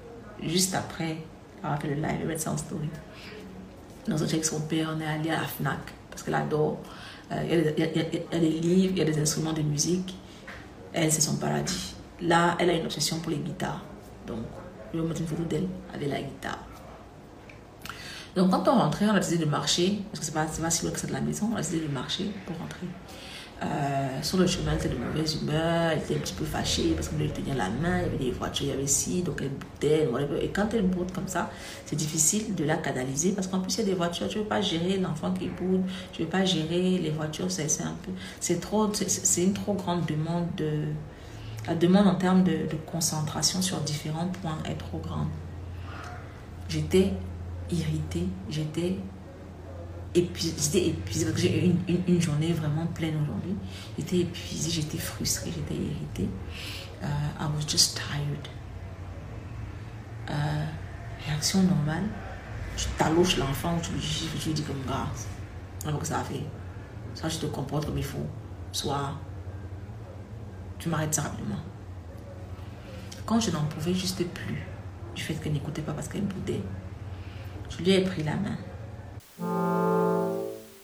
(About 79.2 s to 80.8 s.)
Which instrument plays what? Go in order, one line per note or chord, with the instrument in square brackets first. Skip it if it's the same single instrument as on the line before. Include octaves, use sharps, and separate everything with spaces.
[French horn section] A2 A3 G4 [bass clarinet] F3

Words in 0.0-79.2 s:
juste après avoir fait le live et mettre ça en story. Nous avons avec son père, on est allé à la FNAC parce qu'elle adore. Il, y a, des livres, il y a des instruments de musique. Elle, c'est son paradis. Là, elle a une obsession pour les guitares. Donc, je vais mettre une photo d'elle avec la guitare. Donc, quand on rentrait, on a décidé de marcher, parce que c'est pas, pas si loin que ça de la maison, on a décidé de marcher pour rentrer. Euh, sur le chemin, elle était de mauvaise humeur, elle était un petit peu fâchée parce qu'on lui tenir la main, il y avait des voitures, il y avait ci, donc elle boutait, Et quand elle boude comme ça, c'est difficile de la canaliser parce qu'en plus, il y a des voitures, tu ne veux pas gérer l'enfant qui boude, tu ne veux pas gérer les voitures, c'est un peu, c'est trop, c'est une trop grande demande de, la demande en termes de concentration sur différents points est trop grande. J'étais irritée, j'étais j'étais épuisée parce que j'ai eu une, journée vraiment pleine aujourd'hui. J'étais épuisée, j'étais frustrée, j'étais irritée. Uh, I was just tired. Euh, réaction normale. Tu t'alloches l'enfant, tu lui tu lui dis comme gars, alors que ça a fait. Ça, je te comporte comme il faut. Soit tu m'arrêtes rapidement. Quand je n'en pouvais juste plus du fait qu'elle n'écoutait pas parce qu'elle boudait, je lui ai pris la main